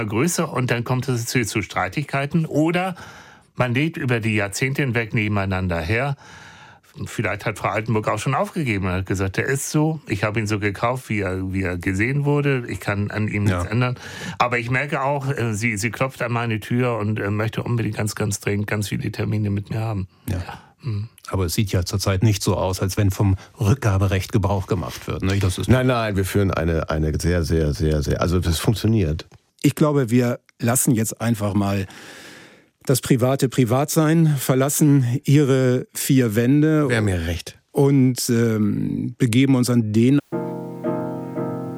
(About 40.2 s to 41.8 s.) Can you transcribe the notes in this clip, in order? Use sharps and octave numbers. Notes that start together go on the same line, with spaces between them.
C3 F3 A#3 D#4
C3 F3 A#3 D#4
C3 F3 A#3 D#4